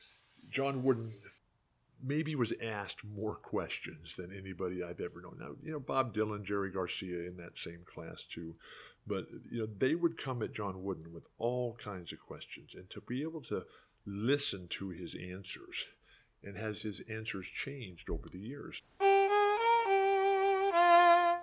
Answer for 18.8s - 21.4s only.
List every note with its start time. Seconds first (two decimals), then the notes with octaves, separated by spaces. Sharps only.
19.01 G4
19.30 G#4
19.59 A#4
19.87 G4
20.73 F4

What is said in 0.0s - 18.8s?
John Wooden maybe was asked more questions than anybody I've ever known. Now, you know, Bob Dylan, Jerry Garcia in that same class too. But, you know, they would come at John Wooden with all kinds of questions. And to be able to listen to his answers and has his answers changed over the years.